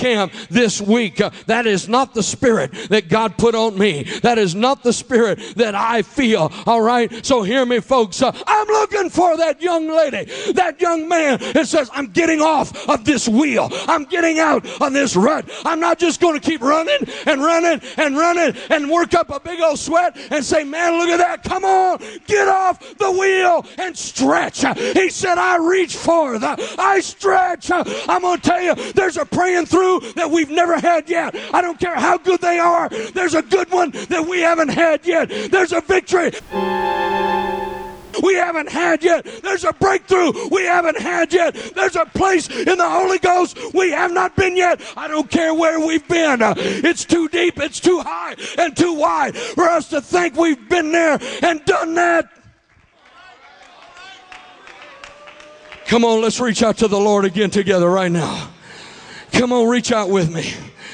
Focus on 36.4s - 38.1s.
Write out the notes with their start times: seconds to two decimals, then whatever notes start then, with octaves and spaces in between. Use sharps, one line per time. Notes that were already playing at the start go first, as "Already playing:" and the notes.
36.51 G3 F4 F#4 C5 G#5 A5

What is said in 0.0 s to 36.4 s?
camp this week, uh, that is not the spirit that God put on me. That is not the spirit that I feel. All right. So hear me, folks. Uh, I'm looking for that young lady, that young man that says, I'm getting off of this wheel. I'm getting out on this rut. I'm not just going to keep running and running and running and work up a big old sweat and say, Man, look at that. Come on, get off the wheel and stretch. He said, I reach forth, I stretch. I'm going to tell you, there's a praying through that we've never had yet. I don't care how good they are, there's a good one that we haven't had yet. There's a victory